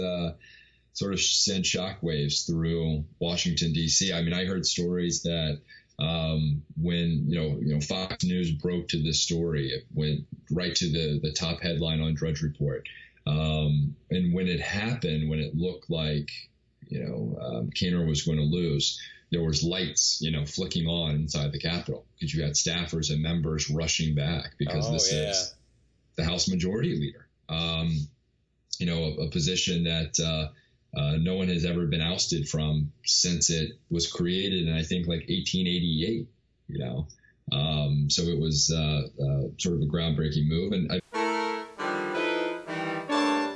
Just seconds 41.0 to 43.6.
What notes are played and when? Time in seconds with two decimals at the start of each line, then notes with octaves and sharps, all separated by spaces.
41.14 A3 E4 A#4
41.78 D3 D#3 F3 G3
42.14 F3 D#4 E4 A4 B4
42.66 D#3 E3 G3
43.09 G2 A3 A#3 D4 C#5 A5